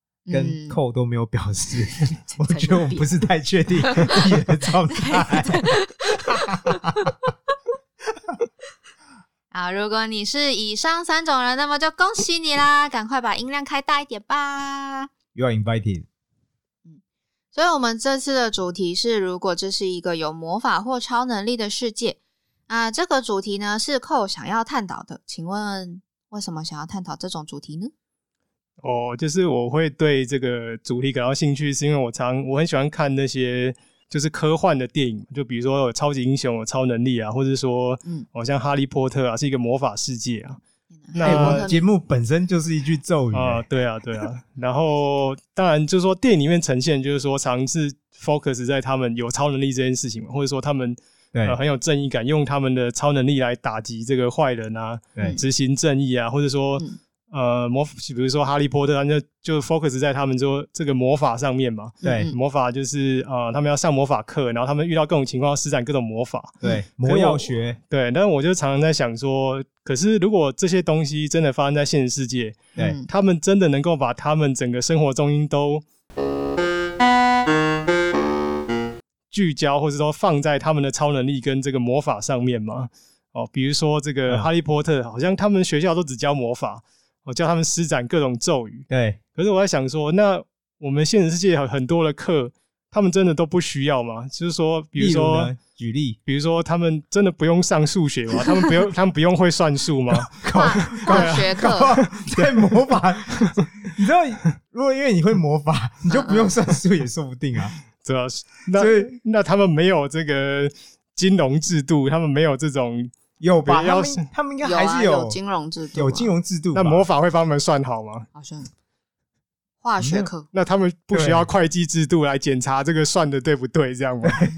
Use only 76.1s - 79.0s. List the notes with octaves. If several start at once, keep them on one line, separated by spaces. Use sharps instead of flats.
C#2
F3
B3
D#3
F3
D2
A#2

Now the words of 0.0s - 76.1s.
跟扣都没有表示，我觉得我不是太确定自己的状态。啊，如果你是以上三种人，那么就恭喜你啦！赶快把音量开大一点吧。You are invited。嗯，所以我们这次的主题是：如果这是一个有魔法或超能力的世界啊，这个主题呢是扣想要探讨的。请问为什么想要探讨这种主题呢？哦，就是我会对这个主题感到兴趣，是因为我常我很喜欢看那些就是科幻的电影，就比如说有超级英雄有超能力啊，或者说，嗯，好像哈利波特啊是一个魔法世界啊，那我特节目本身就是一句咒语啊、欸，对啊，对啊。然后当然就是说，电影里面呈现就是说，尝试 focus 在他们有超能力这件事情嘛，或者说他们 对。呃很有正义感，用他们的超能力来打击这个坏人啊，对。执行正义啊，或者说、嗯 呃魔，比如说哈利波特，他就就 focus 在他们说这个魔法上面嘛。对嗯魔法就是呃，他们要上魔法课，然后他们遇到各种情况要施展各种魔法。对，魔药学，对，但是我就常常在想说，可是如果这些东西真的发生在现实世界，对嗯他们真的能够把他们整个生活中心都